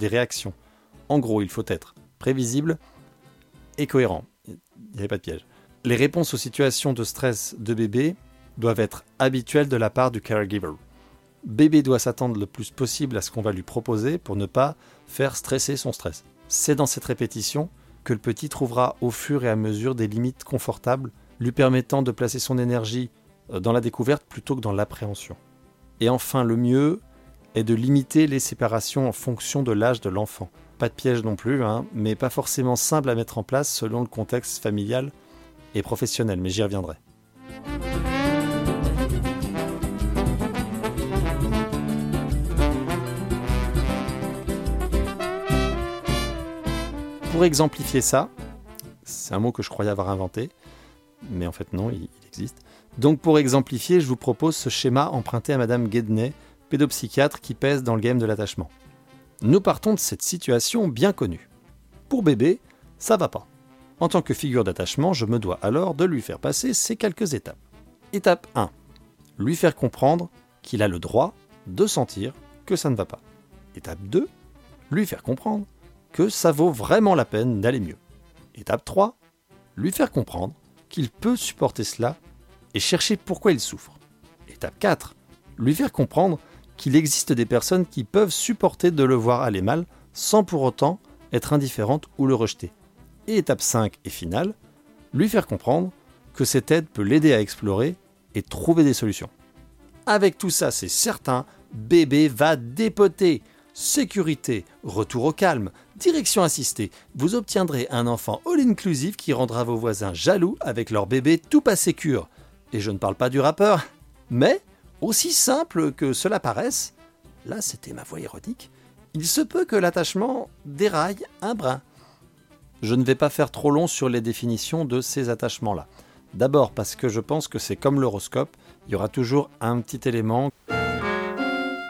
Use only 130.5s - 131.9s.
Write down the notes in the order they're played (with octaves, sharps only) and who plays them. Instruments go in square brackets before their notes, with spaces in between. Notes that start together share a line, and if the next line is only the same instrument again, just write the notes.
[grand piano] B1 E2 A#3 [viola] A4 F5
[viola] F#3 G#3 [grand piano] D6
[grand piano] C4 C#4 F#4 [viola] F5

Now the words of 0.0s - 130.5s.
des réactions. En gros, il faut être prévisible et cohérent. Il n'y avait pas de piège. Les réponses aux situations de stress de bébé doivent être habituelles de la part du caregiver. Bébé doit s'attendre le plus possible à ce qu'on va lui proposer pour ne pas faire stresser son stress. C'est dans cette répétition que le petit trouvera au fur et à mesure des limites confortables lui permettant de placer son énergie euh, dans la découverte plutôt que dans l'appréhension. Et enfin, le mieux est de limiter les séparations en fonction de l'âge de l'enfant. Pas de piège non plus, hein, mais pas forcément simple à mettre en place selon le contexte familial et professionnel, mais j'y reviendrai. Pour exemplifier ça, c'est un mot que je croyais avoir inventé, mais en fait non, il, existe. Donc pour exemplifier, je vous propose ce schéma emprunté à Madame Guedney, pédopsychiatre qui pèse dans le game de l'attachement. Nous partons de cette situation bien connue. Pour bébé, ça va pas. En tant que figure d'attachement, je me dois alors de lui faire passer ces quelques étapes. Étape 1. Lui faire comprendre qu'il a le droit de sentir que ça ne va pas. Étape 2. Lui faire comprendre que ça vaut vraiment la peine d'aller mieux. Étape 3. Lui faire comprendre qu'il peut supporter cela et chercher pourquoi il souffre. Étape 4. Lui faire comprendre qu'il existe des personnes qui peuvent supporter de le voir aller mal sans pour autant être indifférentes ou le rejeter. Et étape 5 et finale, lui faire comprendre que cette aide peut l'aider à explorer et trouver des solutions. Avec tout ça, c'est certain, bébé va dépoter sécurité, retour au calme, direction assistée, vous obtiendrez un enfant all-inclusive qui rendra vos voisins jaloux avec leur bébé tout pas sécure. Et je ne parle pas du rappeur, mais, aussi simple que cela paraisse, là c'était ma voix ironique, il se peut que l'attachement déraille un brin. Je ne vais pas faire trop long sur les définitions de ces attachements-là. D'abord parce que je pense que c'est comme l'horoscope, il y aura toujours un petit élément